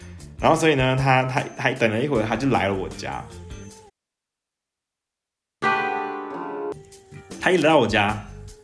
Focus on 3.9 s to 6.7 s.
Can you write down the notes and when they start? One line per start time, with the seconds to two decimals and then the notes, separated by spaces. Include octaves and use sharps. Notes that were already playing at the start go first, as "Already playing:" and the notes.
5.62 G#3 D4 F#4 G4 A4 B4
6.30 C#3 F3